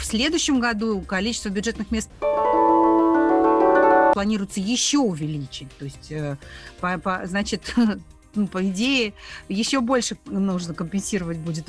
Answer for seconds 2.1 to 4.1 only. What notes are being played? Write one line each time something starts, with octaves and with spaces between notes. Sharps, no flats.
A3 D5
A3 C#5
B4
E4 A4
E4
A3
A3
D4
F#3
A3
F#3 G4
D4
A4
F#3